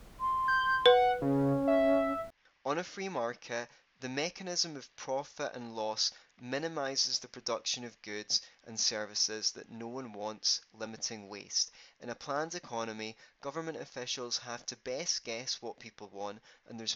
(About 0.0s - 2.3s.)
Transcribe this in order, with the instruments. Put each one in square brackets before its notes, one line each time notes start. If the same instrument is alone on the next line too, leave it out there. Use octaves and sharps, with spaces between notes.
[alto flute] C6
[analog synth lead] G6
[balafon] B4 [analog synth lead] F#5
[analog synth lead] C#3 [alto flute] C#4
[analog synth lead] E5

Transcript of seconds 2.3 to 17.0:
On a free market, the mechanism of profit and loss minimizes the production of goods and services that no one wants, limiting waste. In a planned economy, government officials have to best guess what people want, and there's